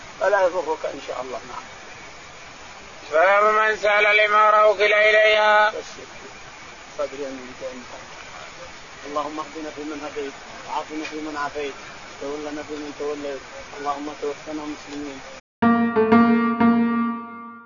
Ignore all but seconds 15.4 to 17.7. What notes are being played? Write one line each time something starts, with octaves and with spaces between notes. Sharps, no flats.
A#3
A3
A#3
A#3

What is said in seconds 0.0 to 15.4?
فلا يضرك إن شاء الله. نعم. باب من سأل الإمارة وكل إليها. بس صدري اللهم اهدنا فيمن هديت وعافنا فيمن عافيت تولنا فيمن توليت. اللهم توفنا مسلمين